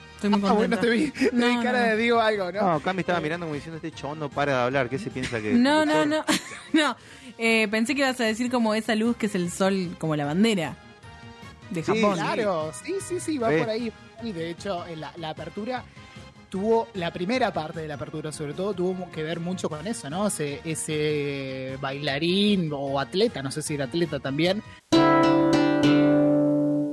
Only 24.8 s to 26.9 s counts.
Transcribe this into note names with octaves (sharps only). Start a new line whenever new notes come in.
D3 G3 C4 E4
D4
D4 G4
D3 G3 C4 D4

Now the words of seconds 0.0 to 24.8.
Estoy muy Ah, contenta. bueno, te vi, te No, vi no, cara no. de digo algo, ¿no? No, me estaba mirando como diciendo, este chabón no para de hablar, ¿qué se piensa que No, no, no. no. Eh, pensé que ibas a decir como esa luz que es el sol, como la bandera de Sí, Japón. Claro, sí, sí, sí, va Sí. por ahí. Y de hecho, en la, la apertura tuvo, la primera parte de la apertura sobre todo, tuvo que ver mucho con eso, ¿no? Ese, bailarín o atleta, no sé si era atleta también,